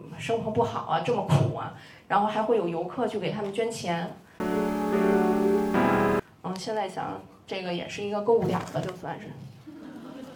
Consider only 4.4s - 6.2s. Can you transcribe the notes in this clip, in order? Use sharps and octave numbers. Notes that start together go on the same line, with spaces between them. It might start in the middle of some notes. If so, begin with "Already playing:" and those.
Already playing: F#3 A3 D4
G#4
G#4
F#3 A3 D4 G4
F#4
G4
G#4
E2 B2 G3 C4 E4 G#4